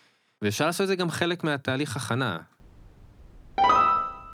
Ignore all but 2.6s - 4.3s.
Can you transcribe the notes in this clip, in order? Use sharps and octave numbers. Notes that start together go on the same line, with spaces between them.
G5
B5
D#6
E6